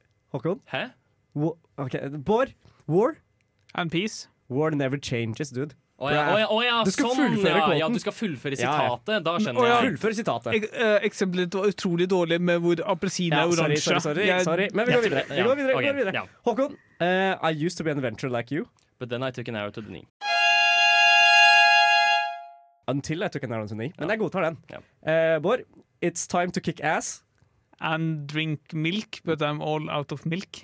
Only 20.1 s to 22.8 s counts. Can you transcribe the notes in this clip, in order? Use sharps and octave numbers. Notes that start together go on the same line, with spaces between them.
F5 G#5